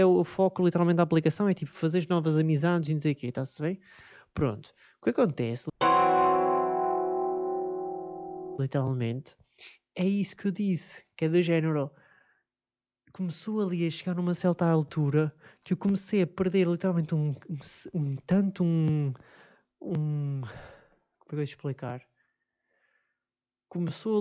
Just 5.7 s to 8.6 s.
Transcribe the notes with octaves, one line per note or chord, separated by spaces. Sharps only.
E3 F#3 C4 F#4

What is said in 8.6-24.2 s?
literalmente, é isso que eu disse, que é do género. Começou ali a chegar numa certa altura que eu comecei a perder literalmente um, um, um tanto um, um. Como é que eu vou explicar? Começou